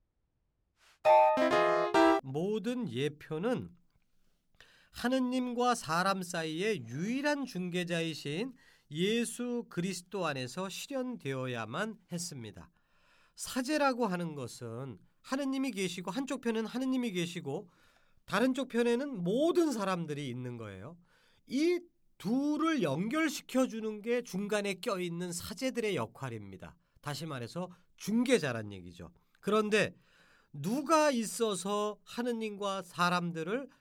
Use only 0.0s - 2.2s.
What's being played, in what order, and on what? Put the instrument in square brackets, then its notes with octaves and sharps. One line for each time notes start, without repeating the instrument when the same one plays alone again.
[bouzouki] D#5 A5 [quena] G5
[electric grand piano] C4 E4 [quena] D#5
[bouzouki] E3 F3 [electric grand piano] F4 G#4 [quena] D#5
[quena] E4 [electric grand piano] G4 E5 G5 [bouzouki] A#4